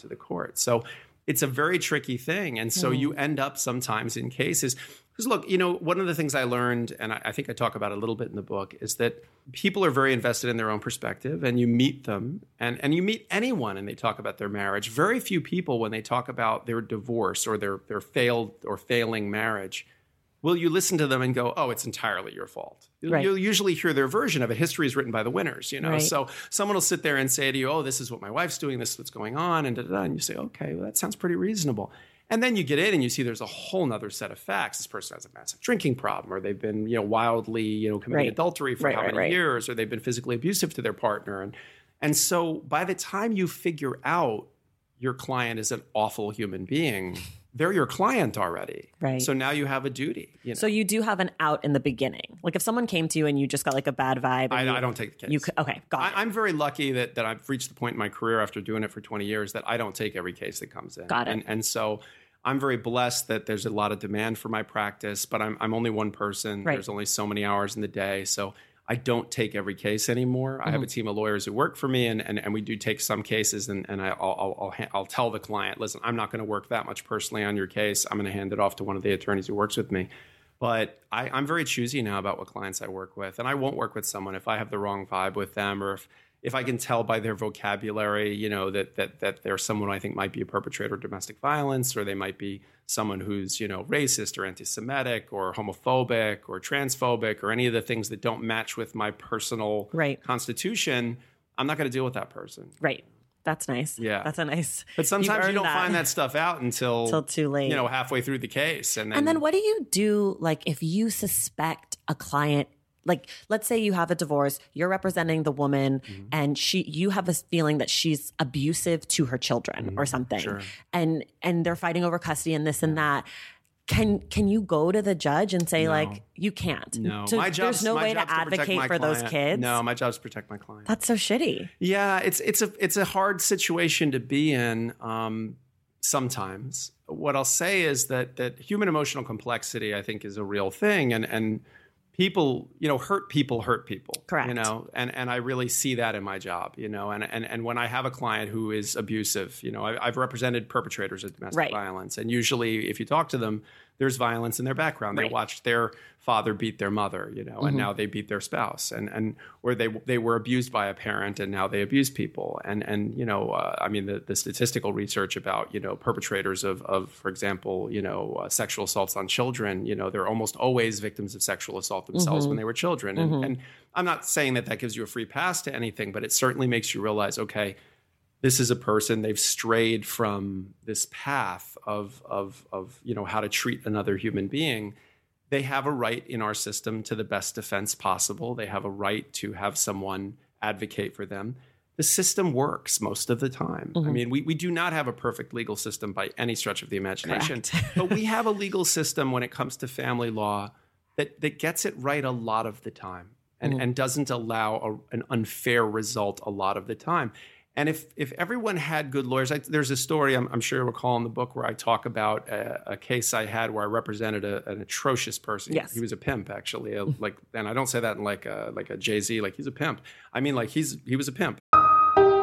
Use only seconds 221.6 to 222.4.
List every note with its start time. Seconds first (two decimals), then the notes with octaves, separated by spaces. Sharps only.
221.73 D#6
222.17 G4